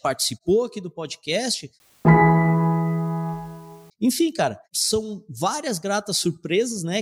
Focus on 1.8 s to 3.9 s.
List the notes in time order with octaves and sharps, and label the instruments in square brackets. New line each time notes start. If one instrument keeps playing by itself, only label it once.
[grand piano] E3 G#4 G#5 B5 B6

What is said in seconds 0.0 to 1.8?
participou aqui do podcast.